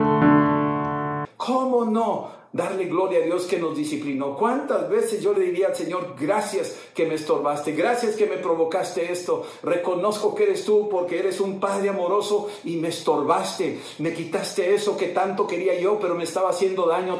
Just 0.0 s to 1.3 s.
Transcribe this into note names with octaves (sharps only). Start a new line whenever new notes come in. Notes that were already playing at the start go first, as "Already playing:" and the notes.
Already playing: D3 A3
D3